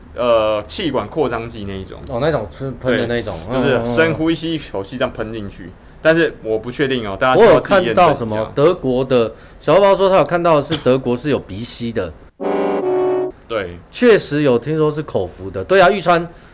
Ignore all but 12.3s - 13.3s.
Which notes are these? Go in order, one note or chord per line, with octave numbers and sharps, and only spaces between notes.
F#3 G#3 B3 C#4 D4 G4
C#3 D4 D#4 F#4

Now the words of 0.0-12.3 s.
呃，气管扩张剂那一种哦，那种吃喷的那种，就是深呼吸一口气这样喷进去。但是我不确定哦，大家我有看到什么德国的小包说他有看到的是德国是有鼻吸的，